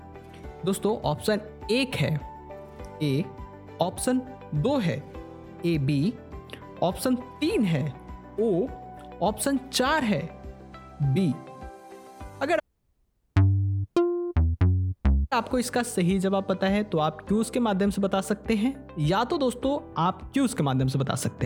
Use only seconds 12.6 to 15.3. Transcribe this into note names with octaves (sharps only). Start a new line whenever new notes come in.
G2
F4
E2
F#2
C#2